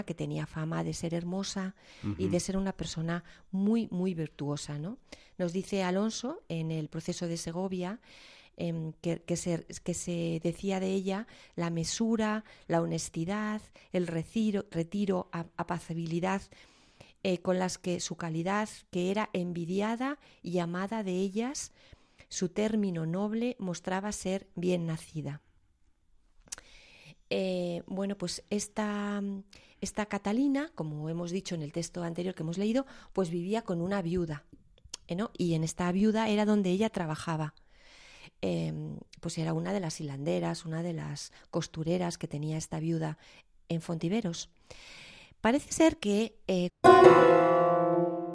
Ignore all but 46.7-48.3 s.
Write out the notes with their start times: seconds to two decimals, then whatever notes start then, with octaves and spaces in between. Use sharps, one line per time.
46.84 F4 F#4
47.04 E3 F3